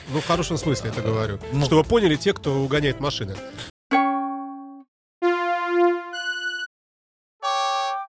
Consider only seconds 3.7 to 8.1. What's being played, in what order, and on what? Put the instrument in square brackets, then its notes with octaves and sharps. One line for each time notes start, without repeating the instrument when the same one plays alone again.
[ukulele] C#4 C#5 G5
[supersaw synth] F4
F#6
[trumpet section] A4 C#5 [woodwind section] G5 D6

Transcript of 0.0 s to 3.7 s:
Ну, в хорошем смысле это говорю. Ну. Чтобы поняли те, кто угоняет машины.